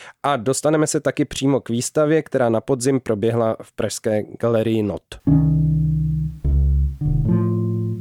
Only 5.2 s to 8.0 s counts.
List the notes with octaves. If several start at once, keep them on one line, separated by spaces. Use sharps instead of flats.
C2 D#3 C#4
C#2
E1 D3
A2 F3